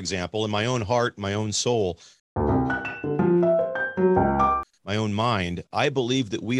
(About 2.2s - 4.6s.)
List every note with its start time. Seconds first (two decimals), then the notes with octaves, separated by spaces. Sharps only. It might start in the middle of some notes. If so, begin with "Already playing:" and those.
2.36 D2
2.49 C2
2.70 F#6
2.85 E7
3.04 D3
3.19 F3
3.43 E5
3.59 C5
3.75 G6
3.97 F#3
4.16 C#2
4.39 D6